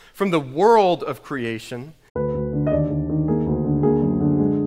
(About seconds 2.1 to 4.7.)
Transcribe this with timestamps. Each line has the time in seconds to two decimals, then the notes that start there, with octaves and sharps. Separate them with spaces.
2.15 D2 B4
2.34 D2
2.53 D3
2.67 D#5
2.71 D#2 D5
2.90 D#2
3.09 D#3
3.28 A#3 G#4
3.46 D2
3.65 D3
3.83 A#3 G#4
4.02 F#2
4.21 D3
4.38 G#3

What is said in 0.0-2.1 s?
from the world of creation